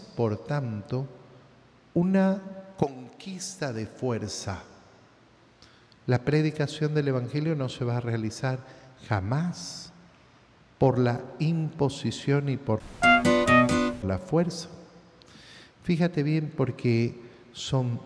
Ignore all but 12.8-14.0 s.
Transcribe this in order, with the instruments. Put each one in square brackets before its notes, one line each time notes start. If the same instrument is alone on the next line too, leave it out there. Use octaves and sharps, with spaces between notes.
[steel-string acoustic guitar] B2 [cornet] F5
[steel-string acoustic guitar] B3 D4 F4
[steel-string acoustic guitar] B2 [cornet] D#5
[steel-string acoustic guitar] B3 D4 F4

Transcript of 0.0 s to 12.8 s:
por tanto, una conquista de fuerza la predicación del Evangelio no se va a realizar jamás por la imposición y por